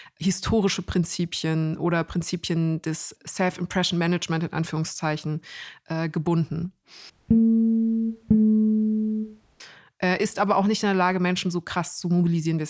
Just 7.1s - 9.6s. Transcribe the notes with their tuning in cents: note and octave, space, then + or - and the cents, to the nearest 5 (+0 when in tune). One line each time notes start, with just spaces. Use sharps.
A3 +45
A3 -30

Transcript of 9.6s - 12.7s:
äh, ist aber auch nicht in der Lage, Menschen so krass zu mobilisieren, wie es